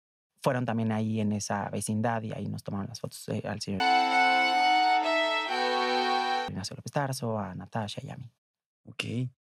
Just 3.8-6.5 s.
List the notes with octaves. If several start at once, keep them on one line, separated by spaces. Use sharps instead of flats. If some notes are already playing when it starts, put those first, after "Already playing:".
Already playing: C4 E4 A4 F#5
F#5
D#4 A4
E5
B3 F#4 A4 G5